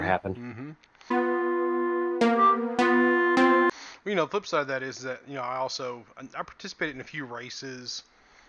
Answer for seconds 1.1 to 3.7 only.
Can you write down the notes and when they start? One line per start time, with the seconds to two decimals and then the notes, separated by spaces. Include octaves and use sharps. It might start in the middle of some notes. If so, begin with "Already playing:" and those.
Already playing: B3 F4
2.21 A#3
2.35 G4
2.79 B3 F4
3.37 C4 F4